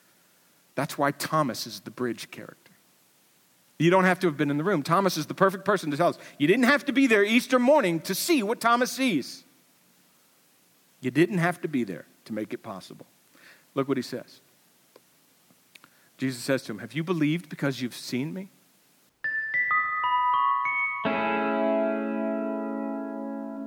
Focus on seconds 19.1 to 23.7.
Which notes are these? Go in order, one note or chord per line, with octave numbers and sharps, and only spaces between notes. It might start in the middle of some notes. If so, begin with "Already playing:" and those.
A6
B6
D#6
B5
C#6
C#7
A3 C#4 E4 G#4